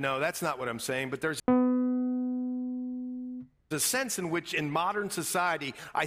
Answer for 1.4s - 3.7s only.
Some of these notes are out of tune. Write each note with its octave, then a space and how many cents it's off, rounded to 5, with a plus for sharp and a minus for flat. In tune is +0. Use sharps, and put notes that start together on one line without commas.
B3 +25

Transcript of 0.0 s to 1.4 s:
No, that's not what I'm saying. But there's